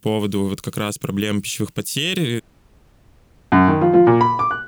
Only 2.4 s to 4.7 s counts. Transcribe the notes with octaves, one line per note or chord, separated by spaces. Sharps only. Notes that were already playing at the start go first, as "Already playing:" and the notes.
F#2
D#3
F3
F3
A#2
B5
D6
F#6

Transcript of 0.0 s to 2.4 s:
поводу вот как раз проблем пищевых потерь.